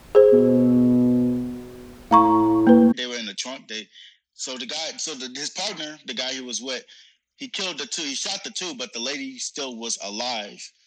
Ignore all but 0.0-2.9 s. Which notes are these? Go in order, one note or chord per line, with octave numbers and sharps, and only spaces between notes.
G#4 C5
B2
A2 F5 A#5 C#6
A#3 B4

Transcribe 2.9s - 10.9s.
They were in the trunk. They so the guy so the, his partner, the guy he was with, he killed the two. He shot the two, but the lady still was alive